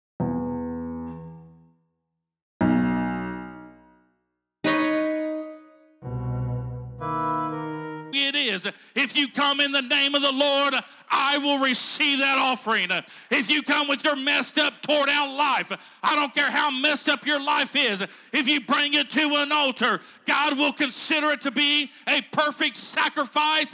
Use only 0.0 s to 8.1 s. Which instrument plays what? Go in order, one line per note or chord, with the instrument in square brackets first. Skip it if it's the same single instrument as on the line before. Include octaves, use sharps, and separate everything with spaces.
[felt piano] E2
[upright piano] B1
[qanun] D#4 B4 C#5 D#5
[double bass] C2 B2
[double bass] D#3 [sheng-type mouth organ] A#3 E4 B4
[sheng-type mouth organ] A#4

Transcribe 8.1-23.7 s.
it is. If you come in the name of the Lord, I will receive that offering. If you come with your messed up, tore down life, I don't care how messed up your life is, if you bring it to an altar, God will consider it to be a perfect sacrifice.